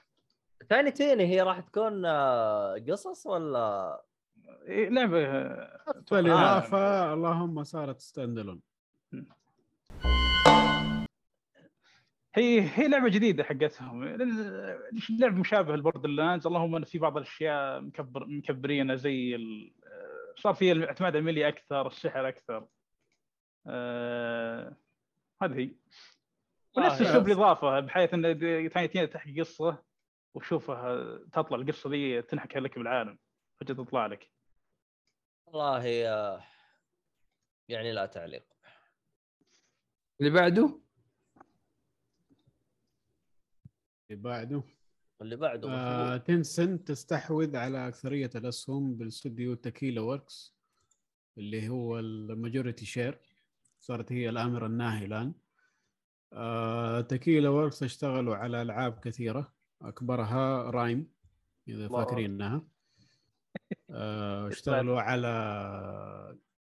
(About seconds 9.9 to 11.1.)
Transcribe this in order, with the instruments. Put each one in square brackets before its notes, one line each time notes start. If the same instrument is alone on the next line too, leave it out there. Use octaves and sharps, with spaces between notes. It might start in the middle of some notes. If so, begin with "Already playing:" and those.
[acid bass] B1 [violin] C6 F#6
[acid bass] D#3 [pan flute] A3 [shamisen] D4 F#4